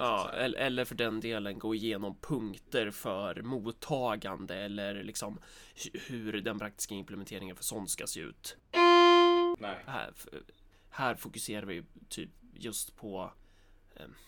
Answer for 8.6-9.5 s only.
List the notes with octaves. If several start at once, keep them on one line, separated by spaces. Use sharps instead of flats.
F4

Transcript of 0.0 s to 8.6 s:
Ja, eller, för den delen gå igenom punkter för mottagande eller liksom hu- hur den praktiska implementeringen för sånt ska se ut.